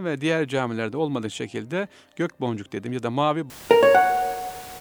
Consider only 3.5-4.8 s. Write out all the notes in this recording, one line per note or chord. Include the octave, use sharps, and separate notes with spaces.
A#4
C#5
F#5